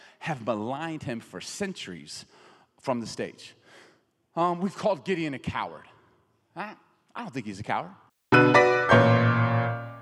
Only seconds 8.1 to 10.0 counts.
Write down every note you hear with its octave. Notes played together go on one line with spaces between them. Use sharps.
B2 D3 B4 E6 F#6 D#7
F#4 B4 D5 D6 A#6 B6
A1 A#2 C#5 C6 G6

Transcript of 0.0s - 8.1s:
have maligned him for centuries from the stage. Um, we've called Gideon a coward. I, don't think he's a coward.